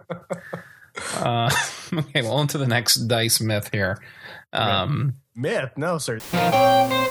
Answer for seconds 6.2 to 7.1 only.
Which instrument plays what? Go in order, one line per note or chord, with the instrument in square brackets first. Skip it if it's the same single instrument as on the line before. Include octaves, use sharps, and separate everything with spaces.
[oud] B2 D#3 [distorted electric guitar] F3 F4
[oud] A#2 C4 C#5 [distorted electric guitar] G5
[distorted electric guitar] C5